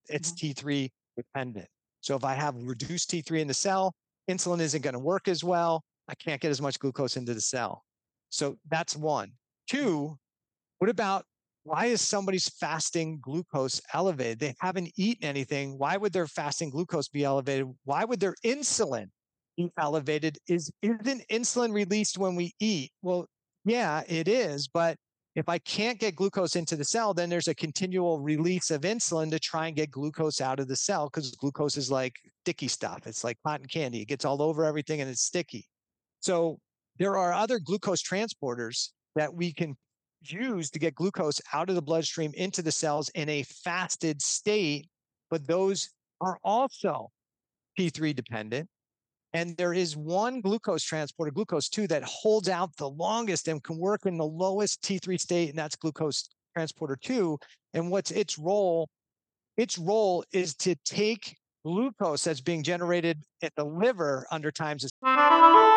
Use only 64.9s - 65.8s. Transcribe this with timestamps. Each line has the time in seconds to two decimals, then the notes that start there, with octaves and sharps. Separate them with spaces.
65.05 C4
65.17 D4
65.30 E4
65.42 E4
65.55 A4